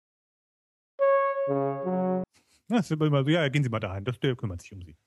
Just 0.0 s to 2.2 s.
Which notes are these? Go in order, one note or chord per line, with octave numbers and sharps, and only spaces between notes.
C#5
C#3
F#3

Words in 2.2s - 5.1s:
Ja, ist immer so, ja, gehen Sie mal dahin, das, der kümmert sich um Sie.